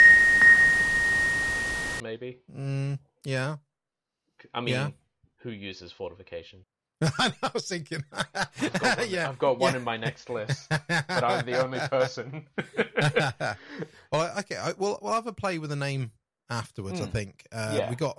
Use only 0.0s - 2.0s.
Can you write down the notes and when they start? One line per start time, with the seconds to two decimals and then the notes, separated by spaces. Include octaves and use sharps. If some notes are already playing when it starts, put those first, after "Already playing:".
Already playing: A#6
0.42 A#6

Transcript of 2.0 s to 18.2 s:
Maybe. Mm, yeah. I mean, Yeah. who uses fortification? I was thinking. I've got one, yeah. I've got one yeah. in my next list, but I'm the only person. well, okay. I, we'll we'll have a play with the name afterwards. I think uh, Hmm. Yeah. we got.